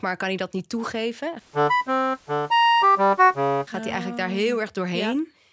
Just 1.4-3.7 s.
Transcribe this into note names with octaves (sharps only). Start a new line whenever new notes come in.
D3
B5
C4
D3
A#5
G4
G3
F#4
C#3